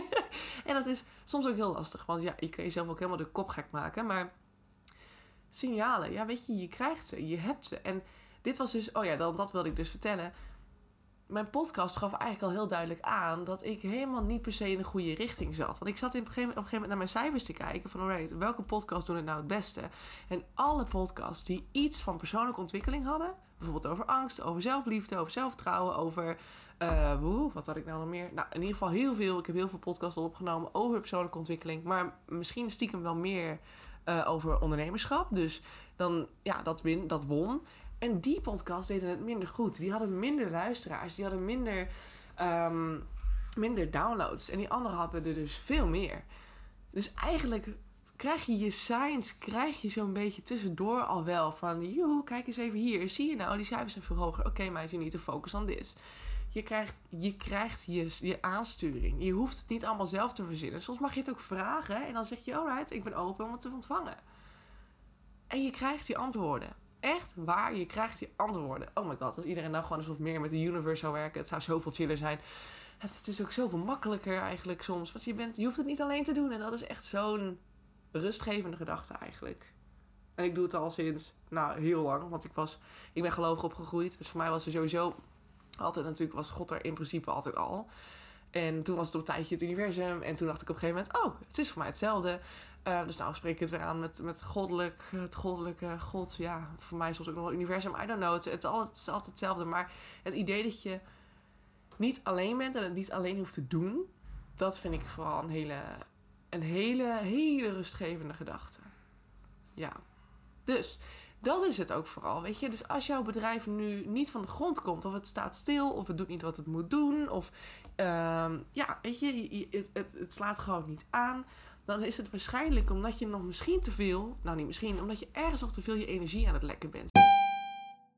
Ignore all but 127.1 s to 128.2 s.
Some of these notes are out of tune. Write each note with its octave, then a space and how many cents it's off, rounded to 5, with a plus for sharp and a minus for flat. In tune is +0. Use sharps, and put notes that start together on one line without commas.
G5 +20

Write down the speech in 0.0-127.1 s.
en dat is soms ook heel lastig. Want ja, je kan jezelf ook helemaal de kop gek maken. Maar signalen, ja, weet je, je krijgt ze, je hebt ze. En dit was dus, oh ja, dan, dat wilde ik dus vertellen. Mijn podcast gaf eigenlijk al heel duidelijk aan dat ik helemaal niet per se in de goede richting zat. Want ik zat in op, een gegeven, op een gegeven moment naar mijn cijfers te kijken van, alright, welke podcast doen het nou het beste? En alle podcasts die iets van persoonlijke ontwikkeling hadden, bijvoorbeeld over angst, over zelfliefde, over zelfvertrouwen, over, uh, woe, wat had ik nou nog meer? Nou, in ieder geval heel veel. Ik heb heel veel podcasts al opgenomen over persoonlijke ontwikkeling, maar misschien stiekem wel meer uh, over ondernemerschap. Dus dan, ja, dat, win, dat won. En die podcast deden het minder goed. Die hadden minder luisteraars. Die hadden minder, um, minder downloads. En die andere hadden er dus veel meer. Dus eigenlijk krijg je je science, krijg je zo'n beetje tussendoor al wel van, joh, kijk eens even hier. Zie je nou, die cijfers zijn veel hoger. Oké, maar je niet te focussen op dit. Je krijgt, je, krijgt je, aansturing. Je hoeft het niet allemaal zelf te verzinnen. Soms mag je het ook vragen en dan zeg je, alright, ik ben open om het te ontvangen. En je krijgt die antwoorden echt waar, je krijgt die antwoorden. Oh my god, als iedereen nou gewoon wat meer met de universe zou werken, het zou zoveel chiller zijn. Het is ook zoveel makkelijker eigenlijk soms. Want je, bent, je hoeft het niet alleen te doen. En dat is echt zo'n rustgevende gedachte eigenlijk. En ik doe het al sinds, nou, heel lang. Want ik was, ik ben gelovig opgegroeid. Dus voor mij was er sowieso altijd natuurlijk, was God er in principe altijd al. En toen was het op een tijdje het universum. En toen dacht ik op een gegeven moment, oh, het is voor mij hetzelfde. Uh, dus nou spreek ik het weer aan met, met goddelijk, het goddelijke God. Ja, voor mij is soms ook nog wel universum. I don't know. Het, het, het, is altijd hetzelfde. Maar het idee dat je niet alleen bent en het niet alleen hoeft te doen. Dat vind ik vooral een hele, een hele, hele rustgevende gedachte. Ja. Dus dat is het ook vooral, weet je. Dus als jouw bedrijf nu niet van de grond komt, of het staat stil, of het doet niet wat het moet doen, of uh, ja, weet je, het, het, slaat gewoon niet aan, dan is het waarschijnlijk omdat je nog misschien te veel, nou niet misschien, omdat je ergens nog te veel je energie aan het lekken bent.